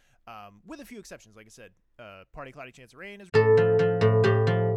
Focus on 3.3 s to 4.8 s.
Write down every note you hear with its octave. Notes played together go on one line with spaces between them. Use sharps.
A2 A4
F3
F3
A2
A2 G4
F3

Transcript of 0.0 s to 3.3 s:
Um, with a few exceptions, like I said, uh, Partly Cloudy Chance of Rain is